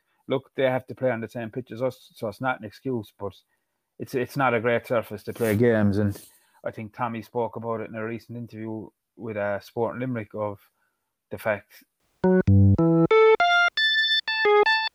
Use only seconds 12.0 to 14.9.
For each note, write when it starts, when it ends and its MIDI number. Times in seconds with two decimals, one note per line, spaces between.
12.24 12.41 54
12.48 12.74 43
12.79 13.05 52
13.11 13.35 69
13.40 13.68 77
13.77 14.19 93
14.28 14.45 81
14.45 14.63 68
14.66 14.87 81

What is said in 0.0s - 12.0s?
look, they have to play on the same pitch as us, so it's not an excuse, but it's it's not a great surface to play games. And I think Tommy spoke about it in a recent interview with uh, Sport Limerick of the fact